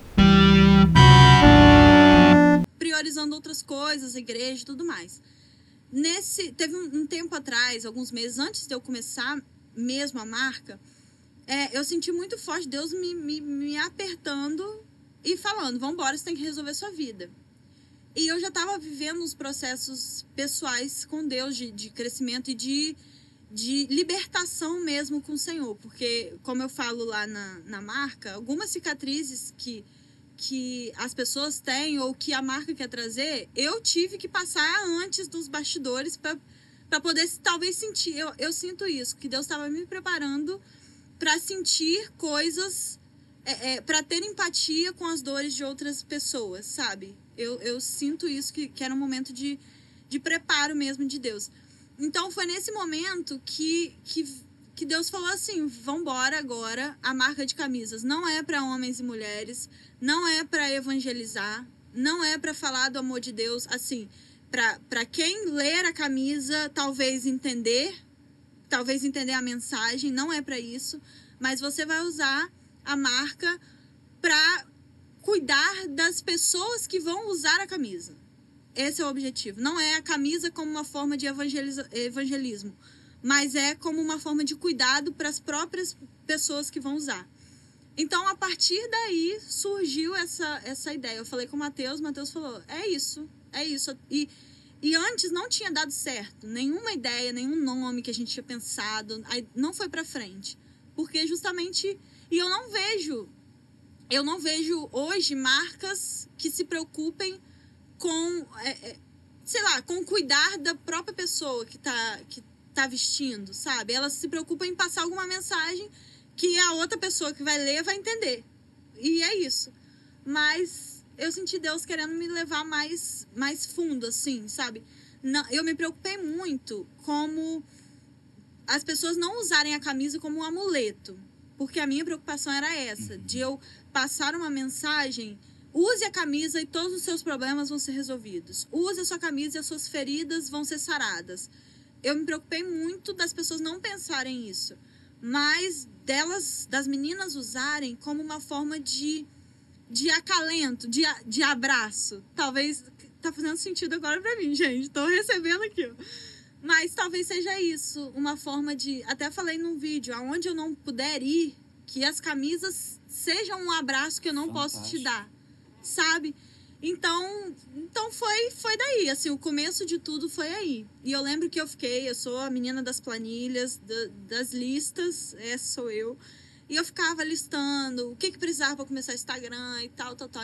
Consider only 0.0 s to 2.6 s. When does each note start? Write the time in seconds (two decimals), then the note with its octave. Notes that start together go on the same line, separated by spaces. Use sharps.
0.18 D2 E3 G3
0.96 C#2 F#2 C3 F#4 B5 G6
1.42 A1 D#2 D4
2.13 F3 B3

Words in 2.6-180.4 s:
priorizando outras coisas, igreja e tudo mais. Nesse, teve um, um, tempo atrás, alguns meses antes de eu começar mesmo a marca, é, eu senti muito forte Deus me, me, me apertando e falando: vamos embora, você tem que resolver sua vida. E eu já estava vivendo uns processos pessoais com Deus de, de crescimento e de, de libertação mesmo com o Senhor. Porque, como eu falo lá na, na marca, algumas cicatrizes que que as pessoas têm ou que a marca quer trazer, eu tive que passar antes dos bastidores para poder talvez sentir. Eu, eu sinto isso, que Deus estava me preparando para sentir coisas, é, é, para ter empatia com as dores de outras pessoas, sabe? Eu, eu sinto isso, que, que era um momento de, de preparo mesmo de Deus. Então foi nesse momento que, que que Deus falou assim: vambora agora, a marca de camisas não é para homens e mulheres, não é para evangelizar, não é para falar do amor de Deus, assim, para quem ler a camisa, talvez entender, talvez entender a mensagem, não é para isso, mas você vai usar a marca para cuidar das pessoas que vão usar a camisa. Esse é o objetivo. Não é a camisa como uma forma de evangelismo mas é como uma forma de cuidado para as próprias pessoas que vão usar. Então, a partir daí surgiu essa, essa ideia. Eu falei com o Matheus, o Matheus falou: é isso, é isso. E, e antes não tinha dado certo, nenhuma ideia, nenhum nome que a gente tinha pensado, não foi para frente. Porque justamente. E eu não vejo, eu não vejo hoje marcas que se preocupem com, é, é, sei lá, com cuidar da própria pessoa que está que tá vestindo, sabe? Ela se preocupa em passar alguma mensagem que a outra pessoa que vai ler vai entender. E é isso. Mas eu senti Deus querendo me levar mais, mais fundo, assim, sabe? Não, eu me preocupei muito como as pessoas não usarem a camisa como um amuleto. Porque a minha preocupação era essa, de eu passar uma mensagem. Use a camisa e todos os seus problemas vão ser resolvidos. Use a sua camisa e as suas feridas vão ser saradas eu me preocupei muito das pessoas não pensarem isso, mas delas, das meninas usarem como uma forma de, de acalento, de, de abraço. Talvez tá fazendo sentido agora para mim, gente. Tô recebendo aqui. Ó. Mas talvez seja isso, uma forma de. Até falei num vídeo, aonde eu não puder ir, que as camisas sejam um abraço que eu não posso te Fantástico. dar, sabe? Então, então foi, foi daí, assim, o começo de tudo foi aí. E eu lembro que eu fiquei, eu sou a menina das planilhas, da- das listas, essa sou eu. E eu ficava listando o que que precisava para começar Instagram e tal, tal, tal.